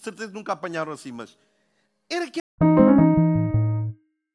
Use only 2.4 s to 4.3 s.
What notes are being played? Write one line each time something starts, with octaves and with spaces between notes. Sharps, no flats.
E3 D#4
G#3 C4
C#4
E3 D#4
E3
A2
A2